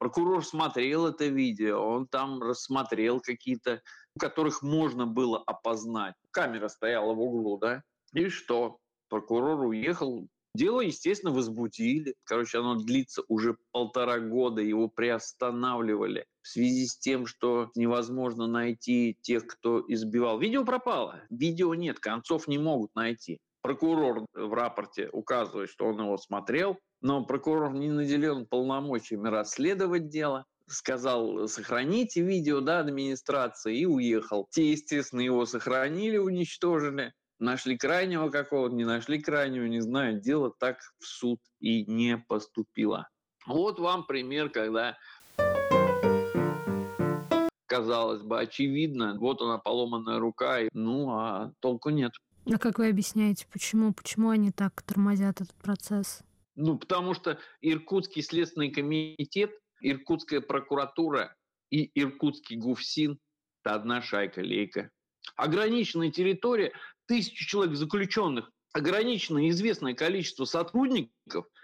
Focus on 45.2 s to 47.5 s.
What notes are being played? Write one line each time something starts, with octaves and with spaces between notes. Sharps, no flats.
F#1 D5
C#5
F#2 D#3 C5
B4
G2 A#4
D3 F3
G2
D3 F3
E4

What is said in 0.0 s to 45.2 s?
Прокурор смотрел это видео, он там рассмотрел какие-то, которых можно было опознать. Камера стояла в углу, да? И что? Прокурор уехал, Дело, естественно, возбудили. Короче, оно длится уже полтора года, его приостанавливали в связи с тем, что невозможно найти тех, кто избивал. Видео пропало, видео нет, концов не могут найти. Прокурор в рапорте указывает, что он его смотрел, но прокурор не наделен полномочиями расследовать дело сказал, сохраните видео да, администрации и уехал. Те, естественно, его сохранили, уничтожили. Нашли крайнего какого-то, не нашли крайнего, не знаю. Дело так в суд и не поступило. Вот вам пример, когда